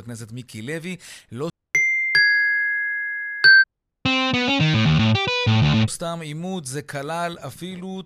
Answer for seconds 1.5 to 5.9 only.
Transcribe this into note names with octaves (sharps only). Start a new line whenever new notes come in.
C7
G#6
G6
C4
B3
C#4
D#3
A2
D#2
A2
G4
B4
A2
D2
A2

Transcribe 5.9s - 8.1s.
סתם עימות, זה כלל אפילו